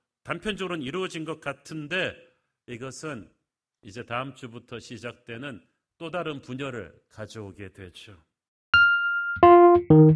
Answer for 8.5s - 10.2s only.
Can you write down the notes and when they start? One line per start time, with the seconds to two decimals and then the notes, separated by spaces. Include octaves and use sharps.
8.74 F6
9.43 F4
9.90 D#3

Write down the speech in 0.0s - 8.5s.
단편적으로는 이루어진 것 같은데 이것은 이제 다음 주부터 시작되는 또 다른 분열을 가져오게 되죠.